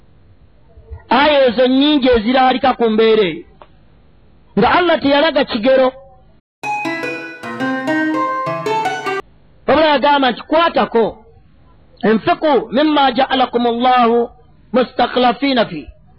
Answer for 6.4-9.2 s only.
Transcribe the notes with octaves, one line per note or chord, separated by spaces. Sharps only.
G#5
E4
B4
A#2
C4
D#4
C5
E3
A4
F#5
G4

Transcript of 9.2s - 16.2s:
wabula yagamba nti kwatako enfiku mima jaalakum llahu mustakhlafiina fi.